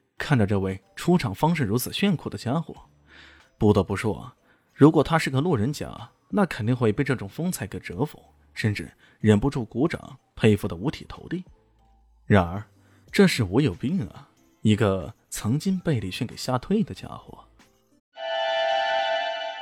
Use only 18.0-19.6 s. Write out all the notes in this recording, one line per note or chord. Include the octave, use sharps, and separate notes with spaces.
E5 F5 G5 A5 F#6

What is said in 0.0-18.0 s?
看着这位出场方式如此炫酷的家伙，不得不说，如果他是个路人甲。那肯定会被这种风采给折服，甚至忍不住鼓掌佩服的五体投地。然而，这是我有病啊！一个曾经被李炫给吓退的家伙，